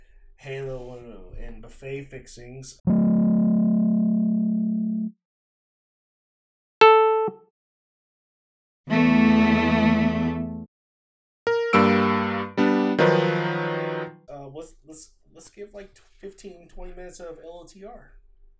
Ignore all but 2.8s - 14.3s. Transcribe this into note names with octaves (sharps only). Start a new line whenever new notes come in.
F#3 A3
A4
E2 A3
A#4
G2 G3 A#3 E6 D7
G3 B3 D4
D#3 F3 F#3 D#4 B4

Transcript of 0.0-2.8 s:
Halo and, buffet fixings.